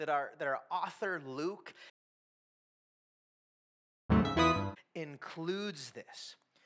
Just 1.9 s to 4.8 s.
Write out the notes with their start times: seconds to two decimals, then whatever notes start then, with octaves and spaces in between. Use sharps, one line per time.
4.10 D#2 G#2 C3 F#3 A3
4.22 C#3 E5
4.36 E2 E4 F4 B4 D#6 B6
4.56 G2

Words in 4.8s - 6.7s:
includes this.